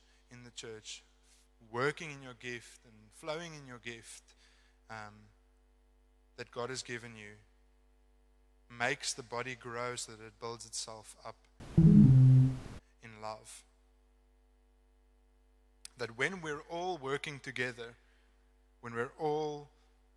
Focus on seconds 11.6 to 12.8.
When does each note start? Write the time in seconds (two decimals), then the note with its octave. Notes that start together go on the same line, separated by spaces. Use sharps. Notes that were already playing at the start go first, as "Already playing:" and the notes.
11.78 E3
11.86 G#3
11.95 D3
12.04 C3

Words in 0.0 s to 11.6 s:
in the church, working in your gift and flowing in your gift um, that God has given you, makes the body grow so that it builds itself up